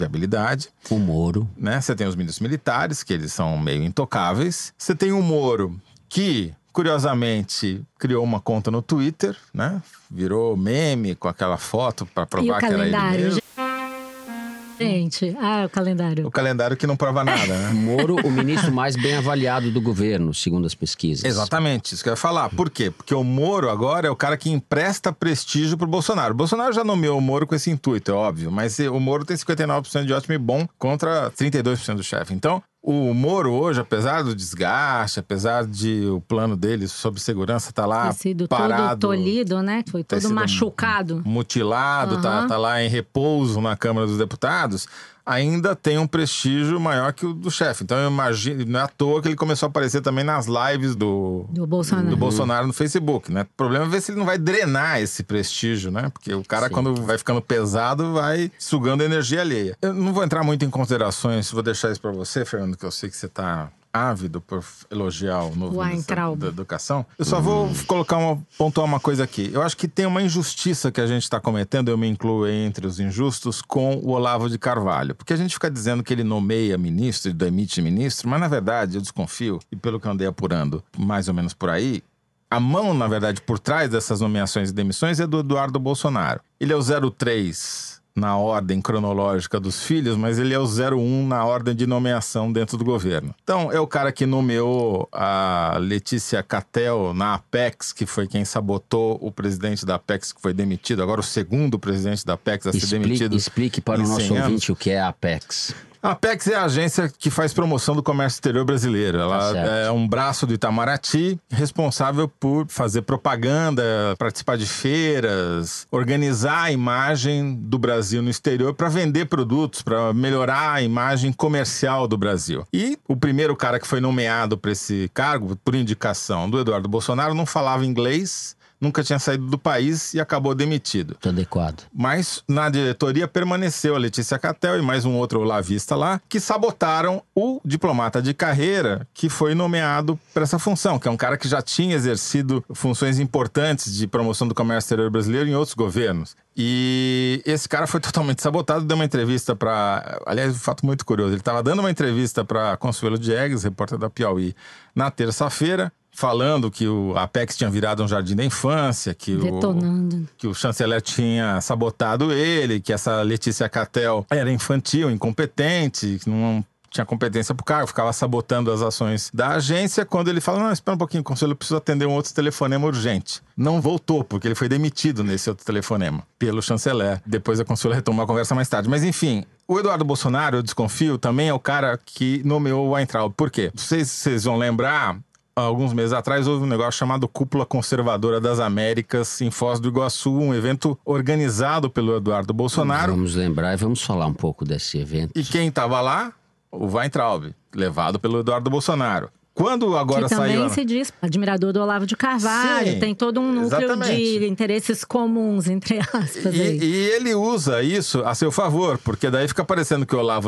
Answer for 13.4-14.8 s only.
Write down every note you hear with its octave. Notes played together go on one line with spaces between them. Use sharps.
C4
A#3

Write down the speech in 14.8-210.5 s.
gente? Ah, o calendário. O calendário que não prova nada, né? Moro, o ministro mais bem avaliado do governo, segundo as pesquisas. Exatamente, isso que eu ia falar. Por quê? Porque o Moro agora é o cara que empresta prestígio pro Bolsonaro. O Bolsonaro já nomeou o Moro com esse intuito, é óbvio, mas o Moro tem 59% de ótimo e bom contra 32% do chefe. Então, o Moro hoje, apesar do desgaste, apesar de o plano dele sobre segurança tá lá Ter sido parado, todo tolhido, né? Foi todo machucado. mutilado, tá, Aham. tá lá em repouso na Câmara dos Deputados, ainda tem um prestígio maior que o do chefe. Então eu imagino, não é à toa que ele começou a aparecer também nas lives do, Do Bolsonaro. do Bolsonaro no Facebook, né? O problema é ver se ele não vai drenar esse prestígio, né? Porque o cara, Sim. quando vai ficando pesado, vai sugando energia alheia. Eu não vou entrar muito em considerações, vou deixar isso pra você, Fernando, que eu sei que você tá ávido por elogiar o novo ministro da Educação. Eu só vou colocar uma, pontuar uma coisa aqui. Eu acho que tem uma injustiça que a gente está cometendo, eu me incluo entre os injustos, com o Olavo de Carvalho. Porque a gente fica dizendo que ele nomeia ministro e demite ministro, mas na verdade eu desconfio, e pelo que eu andei apurando mais ou menos por aí, a mão, na verdade, por trás dessas nomeações e demissões é do Eduardo Bolsonaro. Ele é o 03 na ordem cronológica dos filhos, mas ele é o 01 na ordem de nomeação dentro do governo. Então, é o cara que nomeou a Letícia Catel na Apex, que foi quem sabotou o presidente da Apex, que foi demitido, agora o segundo presidente da Apex a ser Explique, demitido. explique para o nosso 100 anos. ouvinte o que é a Apex. A Apex é a agência que faz promoção do comércio exterior brasileiro. Ela Tá é um braço do Itamaraty responsável por fazer propaganda, participar de feiras, organizar a imagem do Brasil no exterior para vender produtos, para melhorar a imagem comercial do Brasil. E o primeiro cara que foi nomeado para esse cargo, por indicação do Eduardo Bolsonaro, não falava inglês, nunca tinha saído do país e acabou demitido. Adequado. Mas na diretoria permaneceu a Letícia Catel e mais um outro lavista lá, que sabotaram o diplomata de carreira que foi nomeado para essa função, que é um cara que já tinha exercido funções importantes de promoção do comércio exterior brasileiro em outros governos. E esse cara foi totalmente sabotado, deu uma entrevista para, aliás, um fato muito curioso, ele estava dando uma entrevista para Consuelo Diegues, repórter da Piauí, na terça-feira, falando que o Apex tinha virado um jardim da infância, que Detonando. o que o chanceler tinha sabotado ele, que essa Letícia Catel era infantil, incompetente, que não tinha competência pro cargo, ficava sabotando as ações da agência. Quando ele fala, não, espera um pouquinho, conselho, eu preciso atender um outro telefonema urgente. Não voltou, porque ele foi demitido nesse outro telefonema pelo chanceler. Depois a conselho retomou a conversa mais tarde. Mas enfim, o Eduardo Bolsonaro, eu desconfio, também é o cara que nomeou o Weintraub. Por quê? Não sei se vocês vão lembrar, alguns meses atrás houve um negócio chamado Cúpula Conservadora das Américas em Foz do Iguaçu, um evento organizado pelo Eduardo Bolsonaro. Vamos lembrar e vamos falar um pouco desse evento. E quem estava lá? O Weintraub, levado pelo Eduardo Bolsonaro. Quando agora que também saiu. se diz admirador do Olavo de Carvalho, Sim, tem todo um núcleo exatamente. de interesses comuns, entre aspas. E, e ele usa isso a seu favor, porque daí fica parecendo que o Olavo